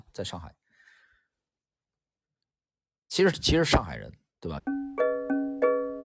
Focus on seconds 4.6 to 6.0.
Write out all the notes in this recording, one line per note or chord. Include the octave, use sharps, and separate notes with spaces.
C#4
G#4 B4 D#5
C#4
G#4 B4 D#5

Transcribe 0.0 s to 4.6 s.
在上海。其实其实上海人对吧？